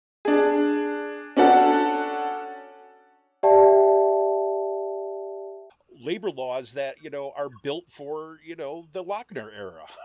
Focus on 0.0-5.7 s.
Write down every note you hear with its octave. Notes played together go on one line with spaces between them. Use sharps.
D4 G#4
C#4 D4 F#4 A4 F#5 A5
G4 D5 E5 G5 A5